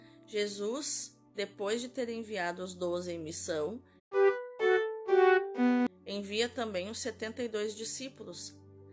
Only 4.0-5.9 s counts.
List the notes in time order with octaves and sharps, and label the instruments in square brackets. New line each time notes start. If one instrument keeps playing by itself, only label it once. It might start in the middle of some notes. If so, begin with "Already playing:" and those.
[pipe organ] G4 [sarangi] B4
[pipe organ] F#4 [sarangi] A4
[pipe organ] F#4 [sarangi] G4
[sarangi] B3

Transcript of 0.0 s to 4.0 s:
Jesus, depois de ter enviado os doze em missão,